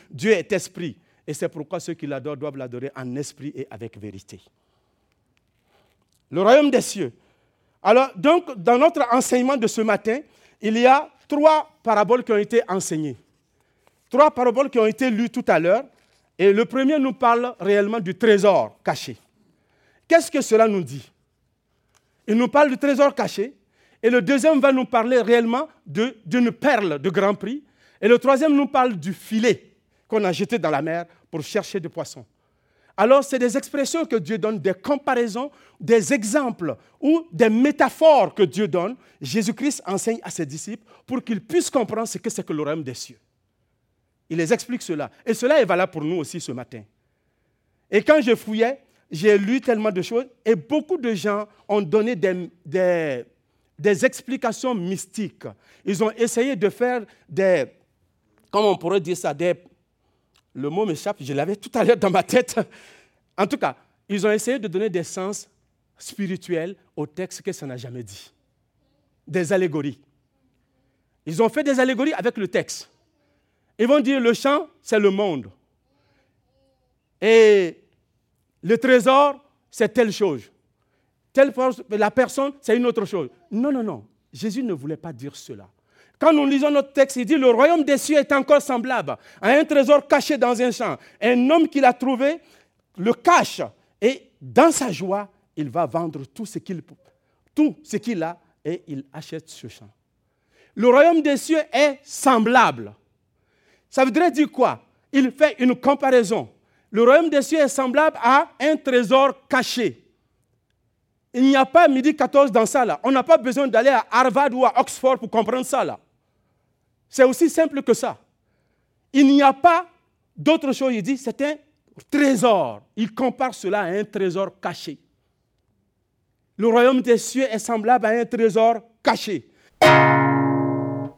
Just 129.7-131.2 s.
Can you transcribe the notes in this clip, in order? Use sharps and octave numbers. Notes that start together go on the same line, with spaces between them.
A#2 C#3 C#4 F4 D#5 F#5